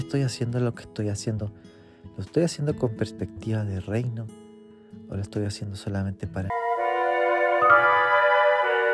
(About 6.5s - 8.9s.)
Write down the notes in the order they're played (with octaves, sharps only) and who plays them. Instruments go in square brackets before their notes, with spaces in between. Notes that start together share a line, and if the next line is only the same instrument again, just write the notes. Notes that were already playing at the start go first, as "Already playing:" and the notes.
Already playing: [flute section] A#4 F5 B5
F4 B4 D5 F#5
[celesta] D#6
[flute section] B4 D5 G#5 B5 [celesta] D6 F6
[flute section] F#4 A#4 D5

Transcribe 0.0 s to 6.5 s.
estoy haciendo lo que estoy haciendo? ¿Lo estoy haciendo con perspectiva de reino o lo estoy haciendo solamente para